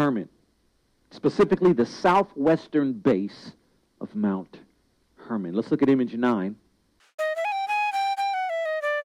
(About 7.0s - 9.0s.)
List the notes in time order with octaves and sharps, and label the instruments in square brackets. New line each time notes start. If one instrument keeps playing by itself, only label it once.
[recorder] D#5
E5
G#5
G5
G#5
G5
G5
F#5
E5
D#5
D5